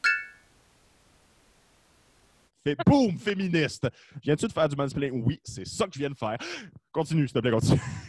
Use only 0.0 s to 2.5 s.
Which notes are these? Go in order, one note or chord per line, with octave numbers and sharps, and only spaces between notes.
F6 F#6 G#6 A6 C#7 E7